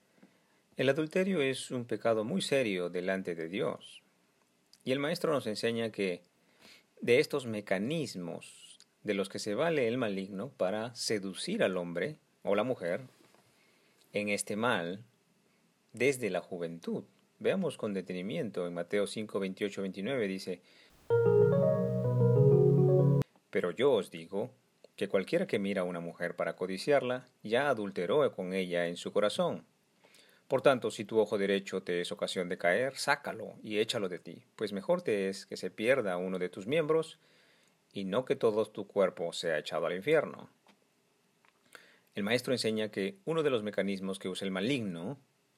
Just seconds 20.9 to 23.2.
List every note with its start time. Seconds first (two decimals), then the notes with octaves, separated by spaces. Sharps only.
21.10 A#2 A#4
21.26 F3 G#4
21.42 C#3 A#4
21.52 C#5
21.58 F#3 D#5
21.73 B2
21.89 F#3
22.04 B2 B4
22.20 F#3 A#4
22.36 C#3 G#4
22.52 F3 F#4
22.68 C#3
22.78 F#4
22.83 F3
22.89 C#5
22.99 C#3 B4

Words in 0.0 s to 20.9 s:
El adulterio es un pecado muy serio delante de Dios. Y el maestro nos enseña que de estos mecanismos de los que se vale el maligno para seducir al hombre o la mujer en este mal desde la juventud. Veamos con detenimiento en Mateo 5, 28, 29 dice,